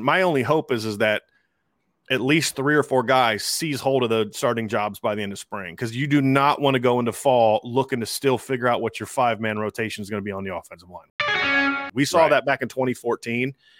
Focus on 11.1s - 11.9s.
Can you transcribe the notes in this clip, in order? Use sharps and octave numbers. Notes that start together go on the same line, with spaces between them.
D5
G#4
F#4
C#4